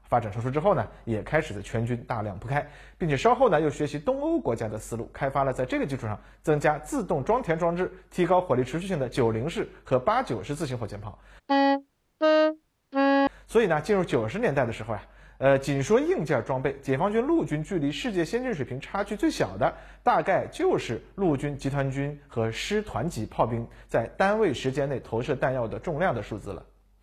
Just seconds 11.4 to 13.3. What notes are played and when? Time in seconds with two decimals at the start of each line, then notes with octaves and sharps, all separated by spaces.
11.50 C#4
12.22 D#4
12.95 C#4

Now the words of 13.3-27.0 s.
所以呢，进入九十年代的时候呀，呃，仅说硬件装备，解放军陆军距离世界先进水平差距最小的，大概就是陆军集团军和师团级炮兵在单位时间内投射弹药的重量的数字了。